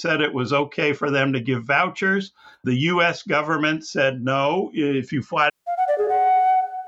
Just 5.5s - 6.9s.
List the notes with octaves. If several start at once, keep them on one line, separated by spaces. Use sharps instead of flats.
F5
F#5
D5
G#4
F#5